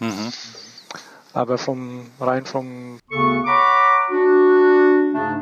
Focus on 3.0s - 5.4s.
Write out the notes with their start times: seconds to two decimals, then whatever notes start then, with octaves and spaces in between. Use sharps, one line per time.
3.11 D2 C#3 B3 A4 C#6
3.45 C#5 F#5 A#5 B5 C#6 D6
4.11 D4 F#4
5.14 G#2 C#3 A3 D4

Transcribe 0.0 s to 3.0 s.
Mhm. Aber vom, rein vom,